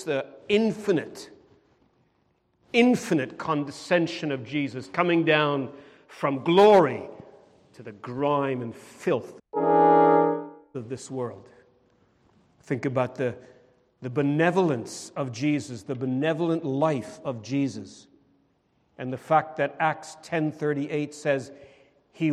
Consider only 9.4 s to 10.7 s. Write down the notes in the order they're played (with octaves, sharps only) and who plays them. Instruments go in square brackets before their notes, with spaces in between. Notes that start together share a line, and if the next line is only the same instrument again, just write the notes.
[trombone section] E3 C#4 D4 G#4 A#4